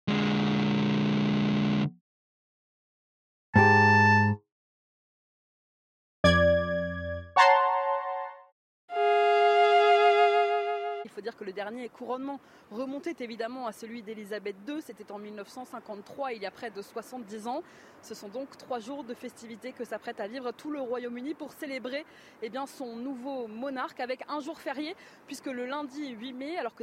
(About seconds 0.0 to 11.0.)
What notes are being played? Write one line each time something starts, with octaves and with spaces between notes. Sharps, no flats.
D3 G#3
G#2 G4 A5
F2 D5 G#6
C#5 F#5 A5 A#5 C6
G#4 F5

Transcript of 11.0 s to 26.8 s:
Il faut dire que le dernier couronnement remontait évidemment à celui d'Elisabeth II. C'était en 1953, il y a près de 70 ans. Ce sont donc trois jours de festivités que s'apprête à vivre tout le Royaume-Uni pour célébrer eh son nouveau monarque avec un jour férié, puisque le lundi 8 mai, alors que